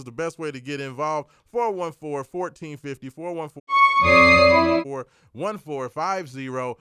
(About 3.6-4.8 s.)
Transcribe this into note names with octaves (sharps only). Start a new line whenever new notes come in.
C#6
F2 C#5 D5 D#6 C7
E4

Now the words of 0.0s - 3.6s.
the best way to get involved. 414-1450,